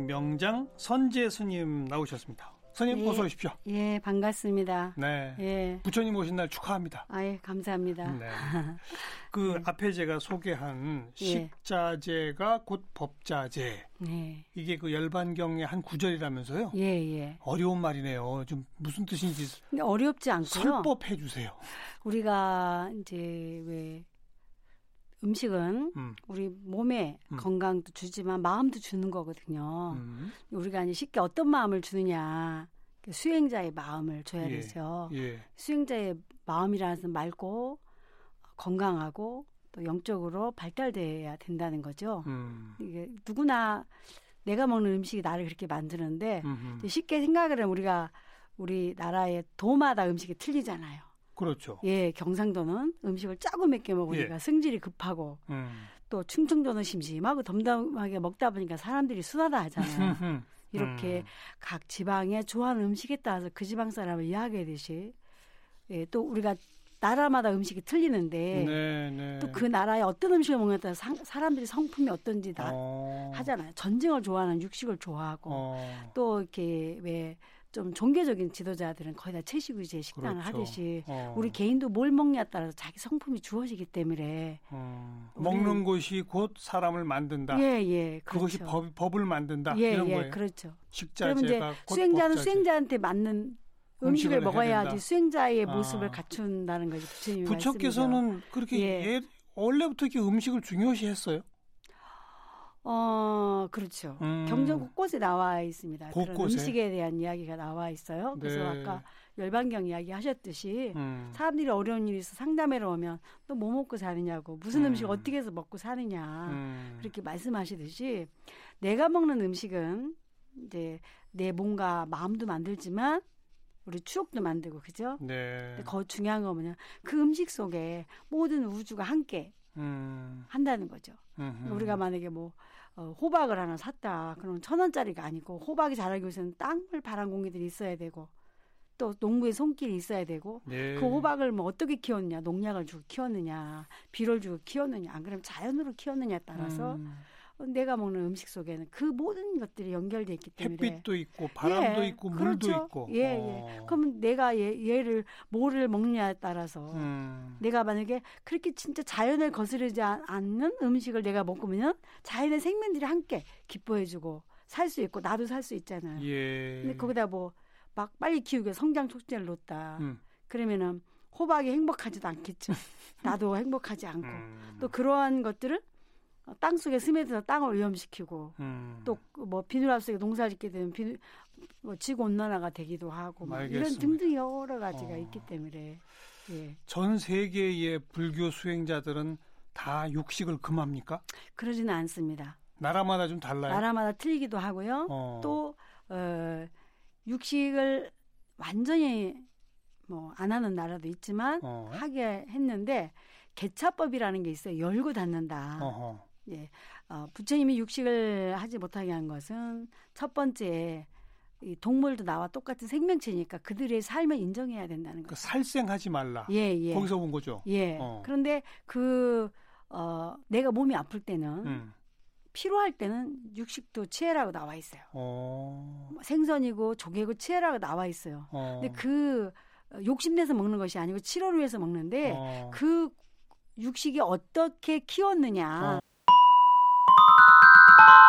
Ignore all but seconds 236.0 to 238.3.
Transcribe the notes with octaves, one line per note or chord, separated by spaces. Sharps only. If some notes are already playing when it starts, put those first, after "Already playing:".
B5
C6
D#6
E6
F#6
E6
G6
F#6
E6
A5
C6